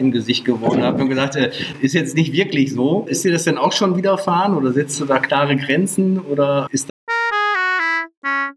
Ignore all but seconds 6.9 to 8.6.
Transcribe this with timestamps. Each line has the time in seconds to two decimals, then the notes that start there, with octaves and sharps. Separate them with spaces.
7.09 A#4
7.32 G#4
7.55 F#4
7.79 E4
8.24 C#4